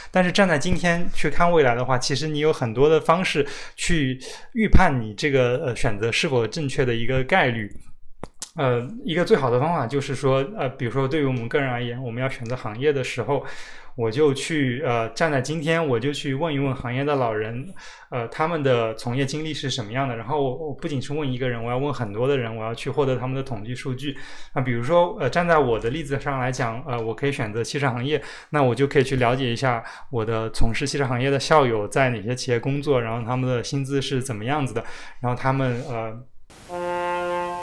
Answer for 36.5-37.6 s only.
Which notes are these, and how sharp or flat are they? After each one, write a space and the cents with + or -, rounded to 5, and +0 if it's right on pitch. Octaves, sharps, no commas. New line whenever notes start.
F3 +15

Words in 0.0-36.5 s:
但是站在今天去看未来的话，其实你有很多的方式去预判你这个呃选择是否正确的一个概率。呃，一个最好的方法就是说，呃，比如说对于我们个人而言，我们要选择行业的时候。我就去呃，站在今天，我就去问一问行业的老人，呃，他们的从业经历是什么样的。然后我不仅是问一个人，我要问很多的人，我要去获得他们的统计数据。那比如说，呃，站在我的例子上来讲，呃，我可以选择汽车行业，那我就可以去了解一下我的从事汽车行业的校友在哪些企业工作，然后他们的薪资是怎么样子的，然后他们呃